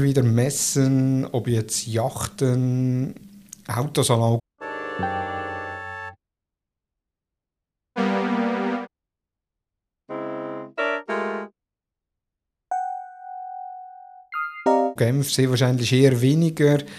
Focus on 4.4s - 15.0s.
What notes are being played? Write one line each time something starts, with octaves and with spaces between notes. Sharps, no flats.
D#2 G#2 D4 A4 C#5 A5
F#2 G5
G3 A#3 B3
C#3 G#3 C4 E4
D4 A#4 C#5 D5 E5
G#3 A3 F4 G4 A#4
F#5 G5
D#6 F6 C7
C4 G4 D5 D#5 F5 A#5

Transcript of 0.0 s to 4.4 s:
wieder Messen, ob jetzt Yachten, Autosalon